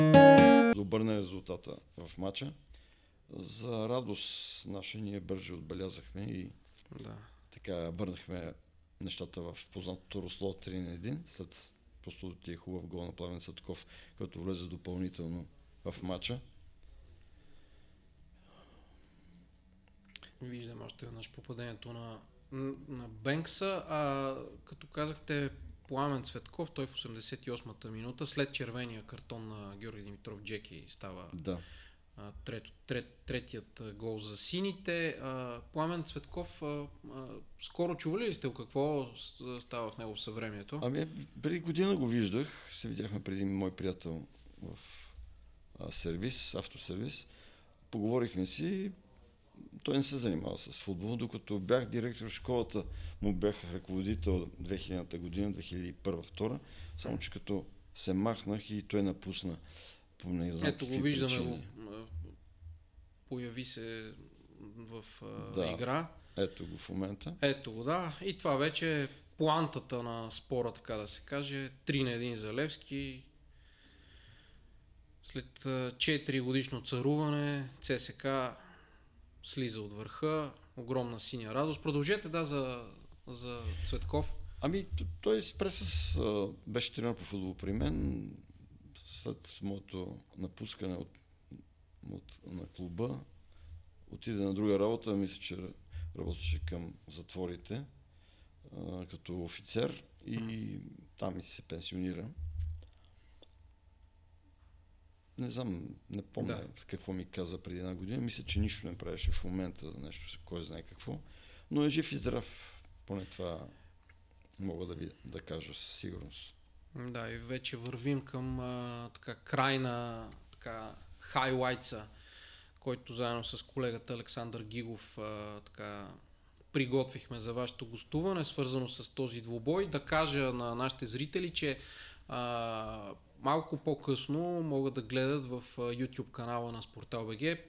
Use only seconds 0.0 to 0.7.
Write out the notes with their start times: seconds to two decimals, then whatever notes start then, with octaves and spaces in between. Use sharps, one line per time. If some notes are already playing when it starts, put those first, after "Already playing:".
Already playing: D#3
0.14 C#4
0.38 A#3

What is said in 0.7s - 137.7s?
да обърне резултата в матча. За радост наша ние бърже отбелязахме и Да. така бърнахме нещата в познатото русло 3 на 1, след просто ти е хубав гол на Пламен Садков, който влезе допълнително в матча. Виждам още веднъж попадението на, на Бенкса. А, като казахте Пламен Цветков, той в 88-та минута, след червения картон на Георги Димитров Джеки става Да. А, трет, трет, третият гол за сините. Пламен Цветков, скоро чували ли сте какво става в него в съвремието? Ами, преди година го виждах, се видяхме преди мой приятел в сервис, автосервис. Поговорихме си, той не се занимава с футбол, докато бях директор в школата, му бях ръководител 2000-та година, 2001-2002, само че като се махнах и той напусна не знам Ето го виждаме причини. го. Появи се в а, Да. игра. Ето го в момента. Ето го, да. И това вече е плантата на спора, така да се каже. 3 на 1 за Левски. След а, 4 годишно царуване, ЦСК слиза от върха. Огромна синя радост. Продължете, да, за, за Цветков. Ами, той спре с... Беше тренер по футбол при мен. След моето напускане от, от, на клуба, отиде на друга работа. Мисля, че работеше към затворите а, като офицер и там и се пенсионира. Не знам, не помня Да. какво ми каза преди една година. Мисля, че нищо не правеше в момента, нещо, кой знае какво. Но е жив и здрав. Поне това мога да, ви, да кажа със сигурност. Да, и вече вървим към а, така, край на така, хайлайтса, който заедно с колегата Александър Гигов а, така, приготвихме за вашето гостуване, свързано с този двубой. Да кажа на нашите зрители, че а, малко по-късно могат да гледат в YouTube канала на Спортал БГ